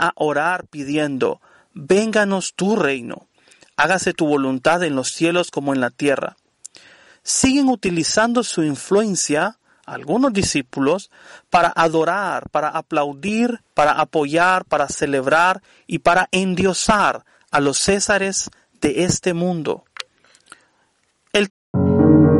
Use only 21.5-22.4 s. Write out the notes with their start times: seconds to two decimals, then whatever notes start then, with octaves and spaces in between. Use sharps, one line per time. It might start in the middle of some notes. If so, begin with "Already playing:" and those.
21.74 F#1
21.99 D#3
22.24 D#3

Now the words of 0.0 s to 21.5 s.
a orar pidiendo, vénganos tu reino, hágase tu voluntad en los cielos como en la tierra. Siguen utilizando su influencia algunos discípulos para adorar, para aplaudir, para apoyar, para celebrar y para endiosar a los césares de este mundo. El